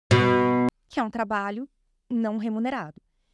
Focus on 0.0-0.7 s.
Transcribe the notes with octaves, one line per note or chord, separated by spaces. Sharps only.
B2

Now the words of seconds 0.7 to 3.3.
que é um trabalho não remunerado.